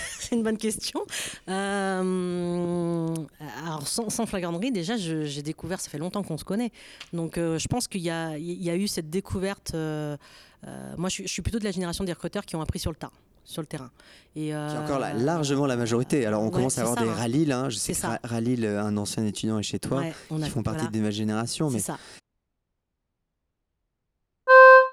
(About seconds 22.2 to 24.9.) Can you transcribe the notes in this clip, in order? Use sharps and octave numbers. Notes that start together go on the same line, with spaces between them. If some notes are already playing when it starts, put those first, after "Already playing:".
C5